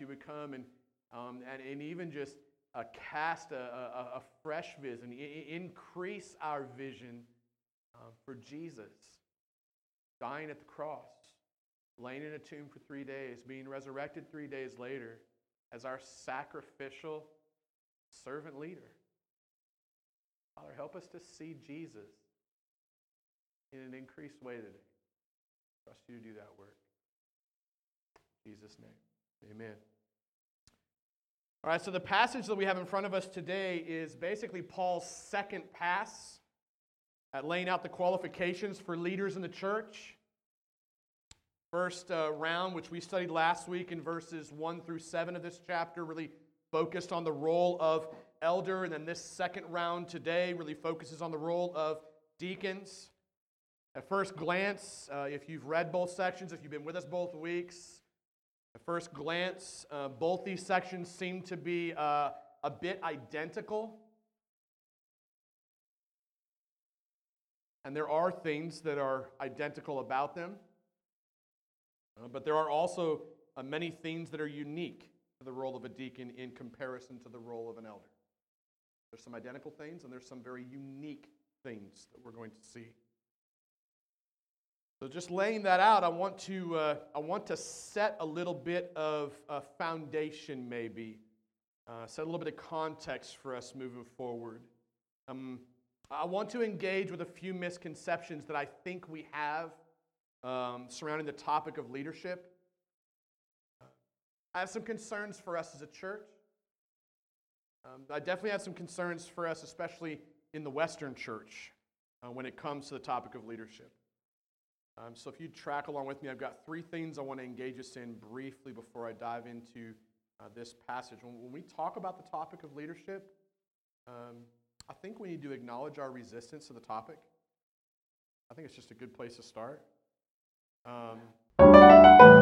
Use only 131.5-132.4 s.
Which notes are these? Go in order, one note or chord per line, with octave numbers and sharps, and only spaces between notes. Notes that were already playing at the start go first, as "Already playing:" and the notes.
D2 D3 G3 C#5
D5
F#5
E5
F#5
A2 E3 G3 B4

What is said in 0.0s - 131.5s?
you would come and, um, and, and even just uh, cast a, a, a, fresh vision, I- increase our vision uh, for Jesus dying at the cross, laying in a tomb for three days, being resurrected three days later as our sacrificial servant leader. Father, help us to see Jesus in an increased way today. Trust you to do that work. In Jesus' name. Amen. All right, so the passage that we have in front of us today is basically Paul's second pass at laying out the qualifications for leaders in the church. First uh, round, which we studied last week in verses 1 through 7 of this chapter, really focused on the role of elder. And then this second round today really focuses on the role of deacons. At first glance, uh, if you've read both sections, if you've been with us both weeks, at first glance, uh, both these sections seem to be uh, a bit identical. And there are things that are identical about them. Uh, but there are also uh, many things that are unique to the role of a deacon in comparison to the role of an elder. There's some identical things, and there's some very unique things that we're going to see. So, just laying that out, I want to, uh, I want to set a little bit of a foundation, maybe, uh, set a little bit of context for us moving forward. Um, I want to engage with a few misconceptions that I think we have um, surrounding the topic of leadership. I have some concerns for us as a church. Um, I definitely have some concerns for us, especially in the Western church, uh, when it comes to the topic of leadership. Um, so, if you track along with me, I've got three things I want to engage us in briefly before I dive into uh, this passage. When, when, we talk about the topic of leadership, um, I think we need to acknowledge our resistance to the topic. I think it's just a good place to start. Um,